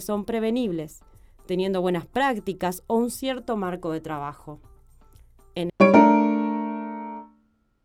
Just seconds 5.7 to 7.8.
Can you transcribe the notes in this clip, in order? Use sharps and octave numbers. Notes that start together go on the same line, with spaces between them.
G3 C#5 D7
A3 D4 A#4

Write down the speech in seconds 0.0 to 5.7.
son prevenibles, teniendo buenas prácticas o un cierto marco de trabajo. En